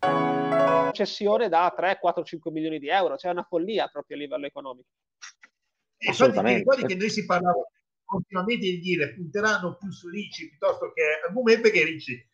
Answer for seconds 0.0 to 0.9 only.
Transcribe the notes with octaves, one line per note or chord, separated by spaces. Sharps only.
C#3 E3 B3 C#5 F#5
E5
C#5
B4 E5